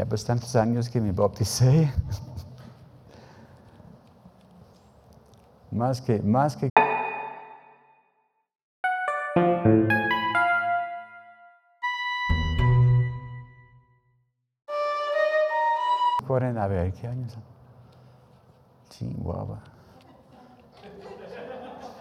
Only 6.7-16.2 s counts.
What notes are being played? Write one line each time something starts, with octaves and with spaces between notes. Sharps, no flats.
A5
F#5
D5
F3
A2
G#5
B5
F5
B5
D#2 B3
B2
D5
D#5
A#5
B5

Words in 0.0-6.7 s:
bastantes años que me bauticé. más, que, más que